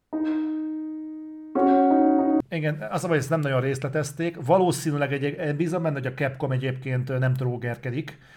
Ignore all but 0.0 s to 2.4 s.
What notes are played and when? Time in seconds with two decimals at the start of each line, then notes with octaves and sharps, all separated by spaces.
0.13 D#4
1.55 C#4 F#4
1.91 D#4
2.19 D#4